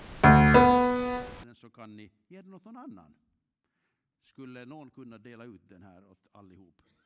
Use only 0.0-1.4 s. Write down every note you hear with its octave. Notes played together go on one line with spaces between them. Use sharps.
D2
B3